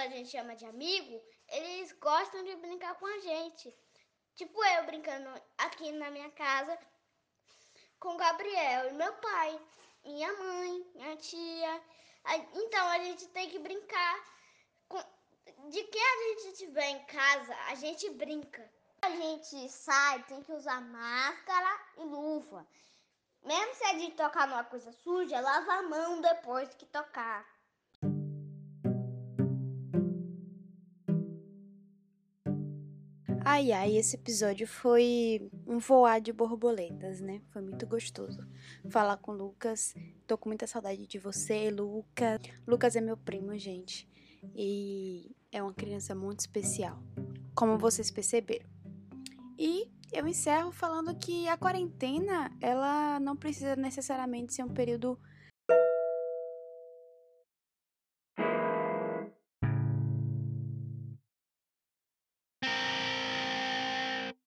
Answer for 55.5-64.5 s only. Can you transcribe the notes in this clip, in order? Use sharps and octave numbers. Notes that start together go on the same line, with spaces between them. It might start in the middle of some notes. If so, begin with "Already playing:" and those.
B4 E5
F#2 A#2 E3 G#3 A#3 E4
A2 C#3
C4 A#4